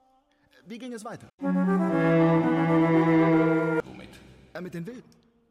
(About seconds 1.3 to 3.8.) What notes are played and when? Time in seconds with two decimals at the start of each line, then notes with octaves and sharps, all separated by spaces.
1.41 F#3 C#4
1.54 C#4
1.66 G4
1.78 E4
1.91 E3 C#4
2.17 D4
2.41 E3 B3
2.55 C#4
2.67 D4
2.79 E4
2.92 F#4
3.05 E4
3.17 G4
3.30 A#4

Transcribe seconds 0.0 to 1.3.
Wie ging es weiter?